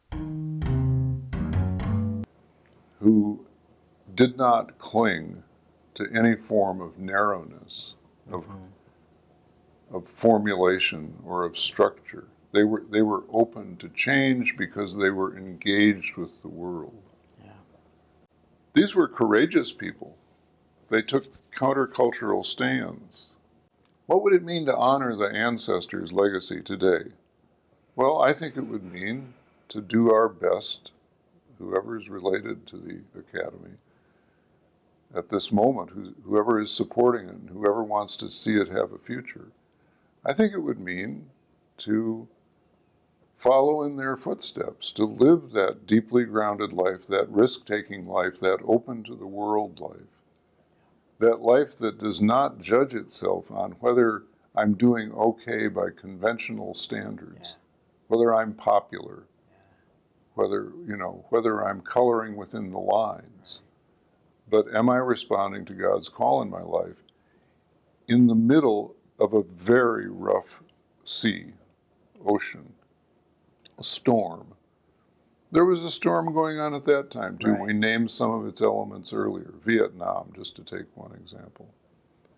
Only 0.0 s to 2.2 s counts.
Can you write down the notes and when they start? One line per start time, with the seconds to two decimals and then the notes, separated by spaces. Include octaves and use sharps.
0.12 D#3
0.62 D#2 C3
1.33 D#2 G3
1.53 F#2
1.79 G2 A3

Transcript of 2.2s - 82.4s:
who did not cling to any form of narrowness, of, mm-hmm. of formulation, or of structure. They were, they were open to change because they were engaged with the world. Yeah. These were courageous people. They took countercultural stands. What would it mean to honor the ancestors' legacy today? Well, I think it would mean to do our best, whoever is related to the Academy, at this moment, whoever is supporting it, and whoever wants to see it have a future. I think it would mean to follow in their footsteps, to live that deeply grounded life, that risk taking life, that open to the world life, that life that does not judge itself on whether I'm doing okay by conventional standards, Yeah. whether I'm popular, whether, you know, whether I'm coloring within the lines. But am I responding to God's call in my life in the middle of a very rough sea, ocean, a storm, There was a storm going on at that time too. Right. We named some of its elements earlier. Vietnam, just to take one example.